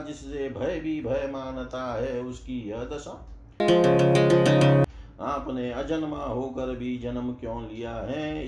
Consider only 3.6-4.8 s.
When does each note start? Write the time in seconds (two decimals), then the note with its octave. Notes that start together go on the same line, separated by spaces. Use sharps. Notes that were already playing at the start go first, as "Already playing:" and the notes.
Already playing: G#3 F4
3.68 F3
3.84 C#3
3.99 C#3
4.15 G#3
4.30 F3
4.46 C#3 D#4
4.61 C#3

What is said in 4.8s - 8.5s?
आपने अजन्मा होकर भी जन्म क्यों लिया है?